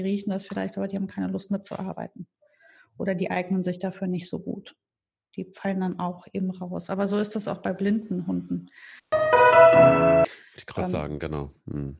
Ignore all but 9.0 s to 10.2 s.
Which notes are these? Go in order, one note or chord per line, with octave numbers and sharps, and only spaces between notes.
D#5
B4
E5
E2 C#3 E3 E5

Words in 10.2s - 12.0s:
Ich gerade ähm, sagen, genau. Hm.